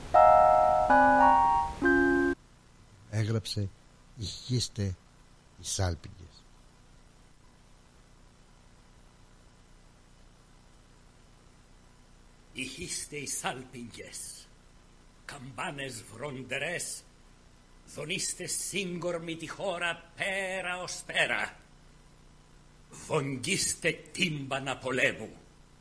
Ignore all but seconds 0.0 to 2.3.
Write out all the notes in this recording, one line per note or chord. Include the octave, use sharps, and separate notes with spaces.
D#5 F5 F#5 G#5 A#5 E6
C4 D5 G#5 B5 F#6
G5 A#5 C#6
C#4 F4 G6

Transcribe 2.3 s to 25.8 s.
έγραψε «Ηχείστε οι σάλπιγγες». Ηχείστε οι σάλπιγγες, καμπάνες βροντερές, δονείστε σύγκορμη τη χώρα πέρα ως πέρα. Βογγίστε τύμπανα πολέμου,